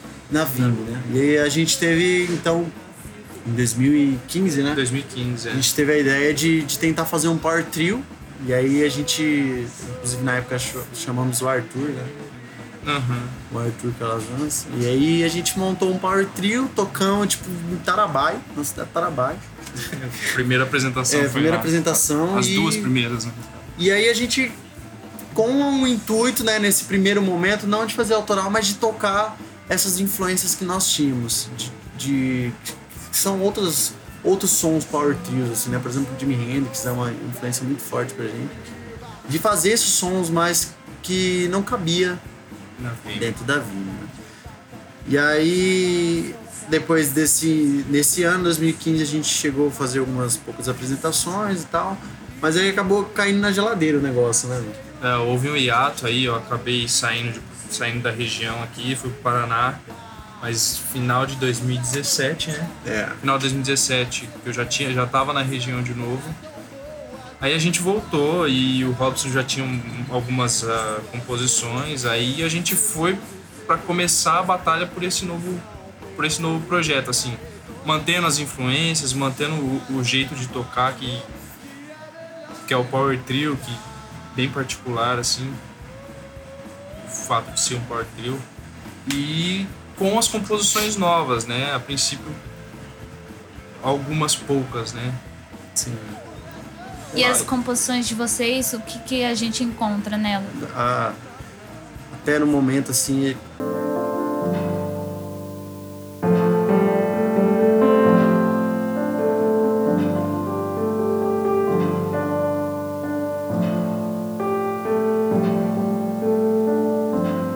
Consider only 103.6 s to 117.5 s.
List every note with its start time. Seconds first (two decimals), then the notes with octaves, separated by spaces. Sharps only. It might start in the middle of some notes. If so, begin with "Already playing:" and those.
Already playing: A2 F3 A3 C4 D4
103.73 D4
103.96 F4
104.18 D4
104.41 G2 D3 F3
106.23 A2 F3 A3
106.69 G3
107.13 A3
107.36 G3
107.59 A3
107.81 C4
108.05 A2 F3
108.96 D4
109.19 A3
109.41 A3
109.64 C4
109.86 G2 D3 F3 D4
110.16 F4
110.47 G4
110.77 A3
110.99 G4
111.22 G4
111.45 G4
111.67 G2 D3 F3 F4
112.13 D4
113.03 D4
113.50 A2 F3
114.40 G4
114.85 A3
115.31 A2 F3 G3
115.77 G3
116.22 A3
116.67 D4
117.13 G2 F3 C4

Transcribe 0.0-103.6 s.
na Vimeo, né? E a gente teve, então, em 2015, né? 2015, A é. gente teve a ideia de, de tentar fazer um power trio. E aí a gente, inclusive na época ch- chamamos o Arthur, né? Aham. O Arthur Calazans. E aí a gente montou um power trio, tocamos tipo em Tarabai, na cidade de Tarabai. Primeira apresentação É, primeira lá. apresentação. As e... duas primeiras, né? E aí a gente, com o intuito, né, nesse primeiro momento, não de fazer autoral, mas de tocar essas influências que nós tínhamos, de, de- que são outros outros sons power trios, assim, né? Por exemplo, Jimi Hendrix é uma influência muito forte pra gente. De fazer esses sons mais que não cabia. Dentro da vida. né? E aí, depois desse nesse ano, 2015, a gente chegou a fazer algumas poucas apresentações e tal, mas aí acabou caindo na geladeira o negócio, né? É, houve um hiato aí, eu acabei saindo, de- saindo da região aqui, fui pro Paraná, mas final de 2017, né? É. Final de 2017, que eu já tinha, já tava na região de novo. Aí a gente voltou e o Robson já tinha um- algumas ah, composições, aí a gente foi para começar a batalha por esse novo por esse novo projeto assim, mantendo as influências, mantendo o, o jeito de tocar que que é o power trio, que bem particular assim, o fato de ser um power trio e com as composições novas, né? A princípio algumas poucas, né? Sim. E as composições de vocês, o que, que a gente encontra nela? A- até no momento, assim,